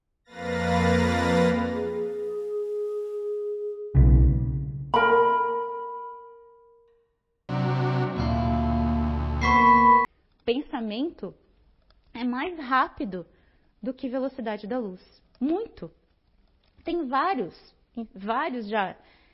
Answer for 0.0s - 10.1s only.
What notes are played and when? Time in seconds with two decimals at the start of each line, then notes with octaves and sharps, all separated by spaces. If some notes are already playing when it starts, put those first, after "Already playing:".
0.24 F2 A#3 B4 F5 A6 A#6
1.73 G#4
3.95 B1 C#3
4.94 A#4 B5
7.49 C3 F#3 D4
8.16 D2 A#2 E4 F4
9.42 A#3 B3 C5 B5 C#6 B6 C7